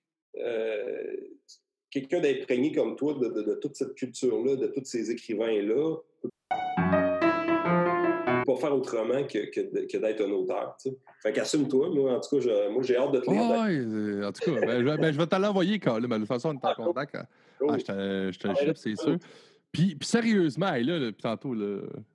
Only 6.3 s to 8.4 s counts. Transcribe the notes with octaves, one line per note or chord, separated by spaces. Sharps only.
F#5
F#2
D#5
E4
E4
F3
F4
E4
B2